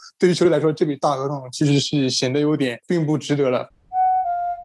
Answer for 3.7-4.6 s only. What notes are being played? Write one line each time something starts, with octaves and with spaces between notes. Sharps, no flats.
F#5
F5